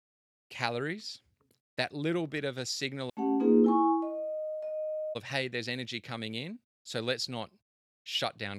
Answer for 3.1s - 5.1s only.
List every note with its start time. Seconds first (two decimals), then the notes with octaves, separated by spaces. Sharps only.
3.17 A3 C#4 G4 F#5
3.40 A#3 C4 D#4 F4 G#4 B4
3.64 E4 G#5 C#6
4.02 D#5
4.62 D#5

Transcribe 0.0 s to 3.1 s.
calories, that little bit of a signal